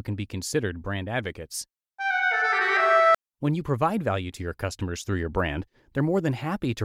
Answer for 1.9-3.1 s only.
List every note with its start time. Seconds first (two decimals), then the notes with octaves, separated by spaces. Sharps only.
1.99 G5
2.10 F#5
2.21 F#5
2.32 A4
2.43 A4
2.52 G4
2.60 F#4
2.69 G4
2.77 E5